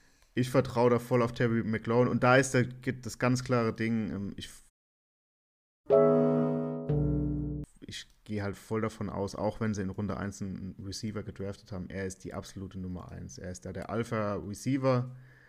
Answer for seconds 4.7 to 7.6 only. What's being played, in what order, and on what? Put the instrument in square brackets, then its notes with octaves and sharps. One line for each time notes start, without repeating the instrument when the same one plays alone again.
[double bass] D#3 B3 [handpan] G#4 C#5 E5
[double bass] B1 [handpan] D3